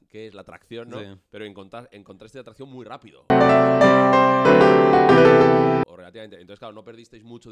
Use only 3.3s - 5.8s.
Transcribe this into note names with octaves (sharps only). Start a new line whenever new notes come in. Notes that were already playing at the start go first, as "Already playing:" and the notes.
Already playing: C3 F#3 A3 C4 F#5
D5
E5
C3 G3 C4 D5
C5
D3 F#3 A3 C4 B4
G4
F#4
C3 E3 B3 G4
B4
A4
A4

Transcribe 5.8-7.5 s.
o relativamente. Entonces, claro, no perdisteis mucho